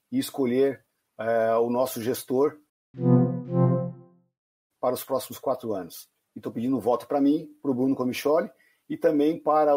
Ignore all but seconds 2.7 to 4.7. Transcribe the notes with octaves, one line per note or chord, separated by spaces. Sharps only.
C3 F3 B3
C3 F3 C4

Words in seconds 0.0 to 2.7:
e escolher é, o nosso gestor